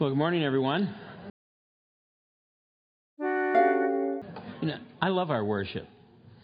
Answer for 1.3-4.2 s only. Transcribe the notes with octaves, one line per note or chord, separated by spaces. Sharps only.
D4 F#4
C#4 G4 A4 F5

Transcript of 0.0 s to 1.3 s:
Well, good morning, everyone.